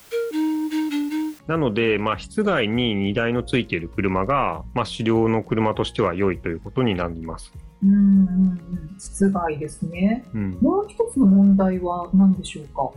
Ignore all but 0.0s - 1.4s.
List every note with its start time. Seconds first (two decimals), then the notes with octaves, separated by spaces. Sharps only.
0.11 A#4
0.32 D#4
0.70 D#4
0.90 D4
1.10 D#4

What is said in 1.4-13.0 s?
なので、まあ、室外に荷台のついている車が、まあ、狩猟の車としては良いということになります。うんうんうん。室外ですね。うん。もう一つの問題は何でしょうか？